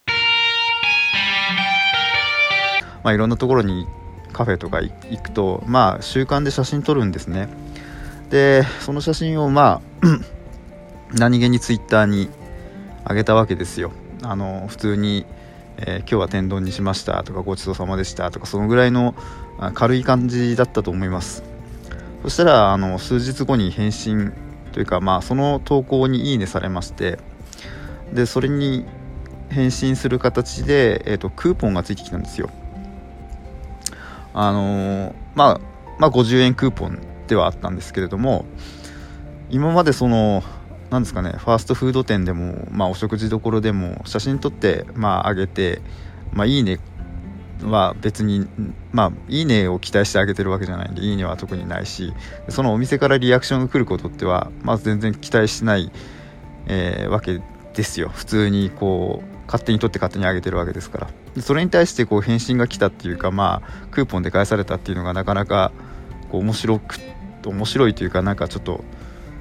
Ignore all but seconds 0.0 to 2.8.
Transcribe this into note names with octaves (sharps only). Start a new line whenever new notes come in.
A#4
G#5
G3
G5
A#4
D5
G4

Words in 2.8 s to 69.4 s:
まあ、いろんなところにカフェとか行くとまあ習慣で写真撮るんですね。でその写真をまあ何気にツイッターに上げたわけですよ。あの普通に、えー今日は天丼にしましたとかごちそうさまでしたとかそのぐらいの軽い感じだったと思います。そしたらあの数日後に返信というかまあその投稿にいいねされましてでそれに返信する形で、えー、とクーポンがついてきたんですよ。あのーまあ まあ50円クーポンではあったんですけれども 今までそのなんですかねファーストフード店でも、まあ、お食事どころでも写真撮って、まあ、上げて、まあ、いいねは別に、まあ、いいねを期待してあげてるわけじゃないんでいいねは特にないしそのお店からリアクションが来ることってはまず全然期待してない、えーわけですよ。普通にこう勝手に撮って勝手に上げてるわけですから。それに対してこう返信が来たっていうかまあクーポンで返されたっていうのがなかなかこう面白く面白いというかなんかちょっと